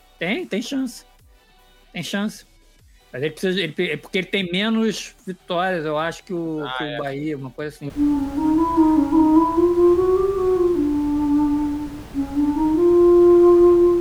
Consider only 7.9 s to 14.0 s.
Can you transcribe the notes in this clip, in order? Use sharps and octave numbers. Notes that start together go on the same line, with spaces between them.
D4
C#4
D#4
E4
D#4
C#4
E4
D#4
E4
F4
F4
F#4
G4
F#4
F4
D4
C#4
D4
D#4
F4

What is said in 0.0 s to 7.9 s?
Tem, tem chance. Tem chance. Mas ele precisa. Ele, é porque ele tem menos vitórias, eu acho, que o, Ah, que o é. Bahia, uma coisa assim.